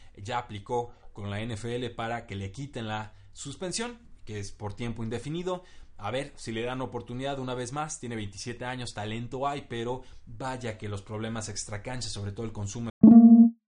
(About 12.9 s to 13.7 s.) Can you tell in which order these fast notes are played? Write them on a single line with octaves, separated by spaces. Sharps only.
A3 D4 A#3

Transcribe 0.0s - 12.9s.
ya aplicó con la NFL para que le quiten la suspensión, que es por tiempo indefinido a ver si le dan oportunidad una vez más. Tiene 27 años, talento hay, pero vaya que los problemas extracanchas, sobre todo el consumo